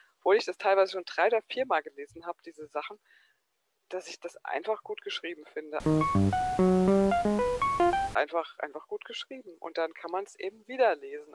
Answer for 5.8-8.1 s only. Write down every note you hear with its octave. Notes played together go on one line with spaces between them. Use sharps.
D#3
C#6
G2
F#5
F#3
G3
F5
G#3
B4
C#6
F4
G5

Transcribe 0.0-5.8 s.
obwohl ich das teilweise schon drei oder viermal gelesen habe, diese Sachen, dass ich das einfach gut geschrieben finde.